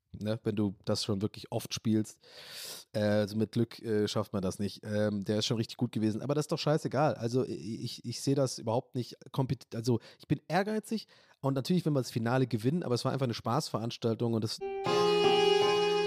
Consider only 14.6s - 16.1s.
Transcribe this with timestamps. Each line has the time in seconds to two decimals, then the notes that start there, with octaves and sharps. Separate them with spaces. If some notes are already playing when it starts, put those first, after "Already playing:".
Already playing: G4
14.86 F3 G#4
15.24 G4
15.62 F3